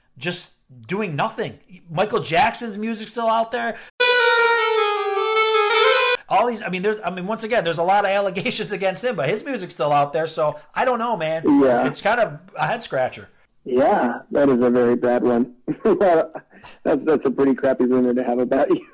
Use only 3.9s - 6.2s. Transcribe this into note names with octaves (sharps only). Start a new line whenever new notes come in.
B4
A#4
A#4
A4
G#4
G4
A4
A4
G#4
A#4
A4
C5
B4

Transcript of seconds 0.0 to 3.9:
just doing nothing? Michael Jackson's music still out there.